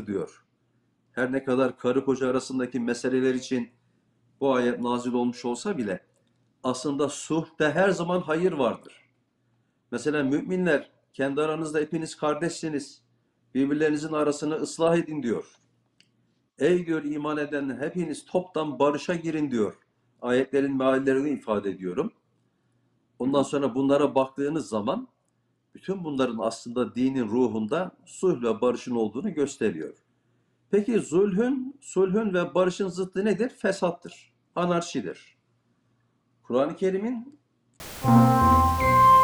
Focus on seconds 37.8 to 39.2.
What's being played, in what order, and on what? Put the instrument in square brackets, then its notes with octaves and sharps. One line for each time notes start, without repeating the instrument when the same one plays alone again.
[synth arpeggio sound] B2 A#3 [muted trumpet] C4
[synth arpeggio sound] E2
[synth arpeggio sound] B1 C7 [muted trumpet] C5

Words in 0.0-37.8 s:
diyor. Her ne kadar karı koca arasındaki meseleler için bu ayet nazil olmuş olsa bile aslında suhte her zaman hayır vardır. Mesela müminler kendi aranızda hepiniz kardeşsiniz. Birbirlerinizin arasını ıslah edin diyor. Ey diyor iman eden hepiniz toptan barışa girin diyor. Ayetlerin meallerini ifade ediyorum. Ondan sonra bunlara baktığınız zaman bütün bunların aslında dinin ruhunda sulh ve barışın olduğunu gösteriyor. Peki zulhün, sulhün ve barışın zıttı nedir? Fesattır, anarşidir. Kur'an-ı Kerim'in